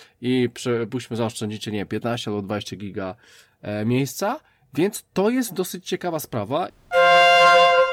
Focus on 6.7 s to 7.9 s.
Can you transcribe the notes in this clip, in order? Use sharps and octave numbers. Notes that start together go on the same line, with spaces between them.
C5 F5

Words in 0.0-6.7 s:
i przypuśćmy zaoszczędzicie, nie 15 albo 20 giga e, miejsca, więc to jest dosyć ciekawa sprawa.